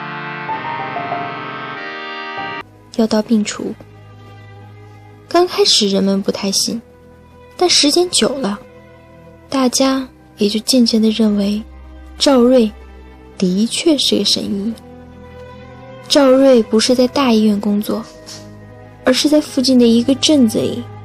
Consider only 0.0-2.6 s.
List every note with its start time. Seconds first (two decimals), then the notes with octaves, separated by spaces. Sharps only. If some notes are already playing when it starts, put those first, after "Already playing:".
Already playing: D3 F3 A3
0.48 C3 D#3 A3 C4 A5
0.64 A#5
0.79 G5
0.96 F5
1.12 F5
1.74 A#3 D#4 G4 A#4 D5
2.37 G5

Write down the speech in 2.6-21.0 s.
药到病除。刚开始人们不太信，但时间久了，大家也就渐渐的认为，赵瑞的确是个神医。赵瑞不是在大医院工作，而是在附近的一个镇子里